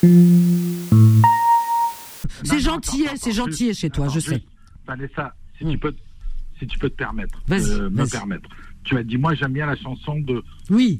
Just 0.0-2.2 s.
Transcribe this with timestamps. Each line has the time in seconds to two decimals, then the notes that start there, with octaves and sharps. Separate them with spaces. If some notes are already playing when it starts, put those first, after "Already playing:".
0.03 F3
0.92 A2
1.24 A#5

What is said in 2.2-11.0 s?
c'est gentil, c'est gentil chez toi, attends, je sais. Vanessa, si Hmm. tu peux, si tu peux te permettre, Vas-y, euh, me permettre. Tu as dit, moi j'aime bien la chanson de Oui.